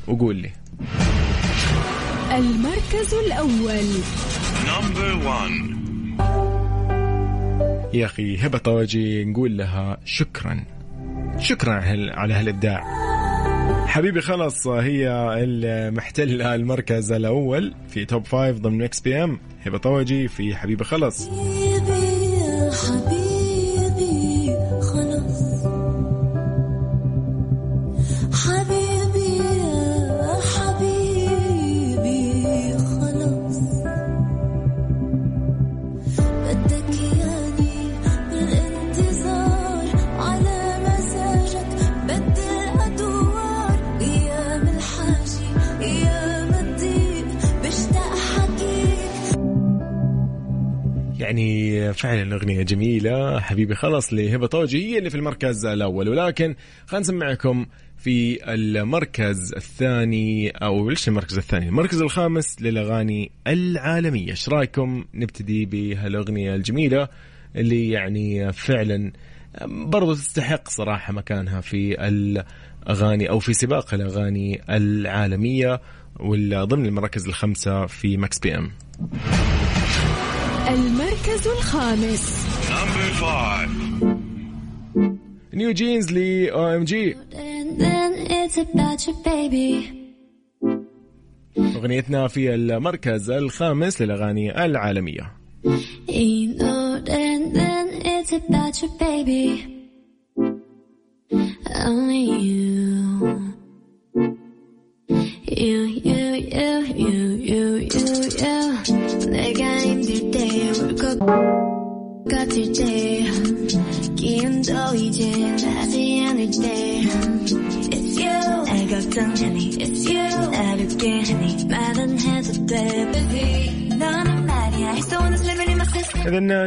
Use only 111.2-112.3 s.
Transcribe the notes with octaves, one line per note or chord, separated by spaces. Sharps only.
G3
G#4
A#3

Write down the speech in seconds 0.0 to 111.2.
وقول لي. المركز الأول. يا أخي هبة طواجي نقول لها شكرا. شكرا على هال- على هالإبداع. حبيبي خلص هي المحتلة المركز الأول في top five ضمن Mix PM هبة طواجي في حبيبي خلص حبيبي. فعلا اغنيه جميلة. حبيبي خلص لهبه طوجي هي اللي في المركز الأول. ولكن خلينا نسمعكم في المركز الثاني أو ليش المركز الثاني؟ المركز الخامس للأغاني العالمية. إيش رأيكم؟ نبتدي بهالأغنية الجميلة اللي يعني فعلا برضو تستحق صراحة مكانها في الأغاني أو في سباق الأغاني العالمية وضمن المراكز الخمسة في Mix PM. المركز الخامس. NewJeans ل OMG you أغنيتنا في المركز الخامس للأغاني العالمية. You know You, you, you, you, you, you, you 내가 힘들 때울것